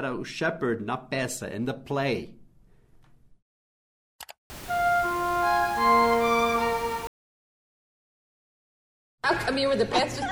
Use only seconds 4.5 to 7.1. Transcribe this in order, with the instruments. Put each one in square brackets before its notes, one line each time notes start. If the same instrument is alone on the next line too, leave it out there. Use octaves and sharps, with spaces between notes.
[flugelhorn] F5
F4
[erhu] G#5
[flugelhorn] A#3 [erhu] C6
[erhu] D6
A#4